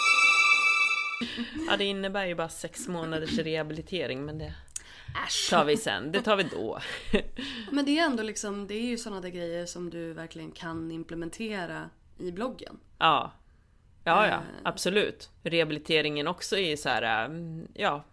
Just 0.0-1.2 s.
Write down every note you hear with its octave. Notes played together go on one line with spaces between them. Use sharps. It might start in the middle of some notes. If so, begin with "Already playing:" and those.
Already playing: D6 E6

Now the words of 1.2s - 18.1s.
ja, det innebär ju bara sex månaders rehabilitering men det Äsch. tar vi sen. Det tar vi då. Men det är ändå liksom, det är ju sådana där grejer som du verkligen kan implementera i bloggen. Ja. Ja, ja, eh. absolut. Rehabiliteringen också är så här, mm, ja,